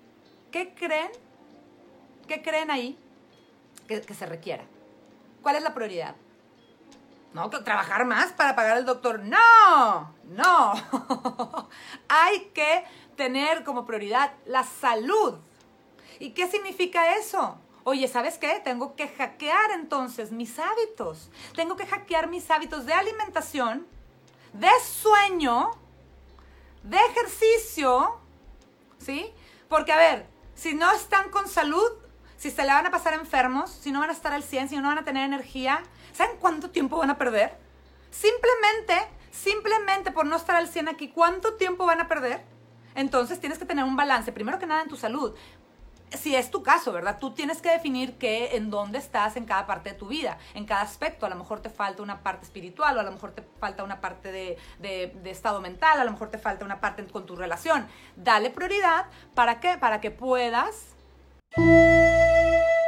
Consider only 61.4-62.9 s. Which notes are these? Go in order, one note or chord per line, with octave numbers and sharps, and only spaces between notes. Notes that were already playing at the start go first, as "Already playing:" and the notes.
A#1 E4 E5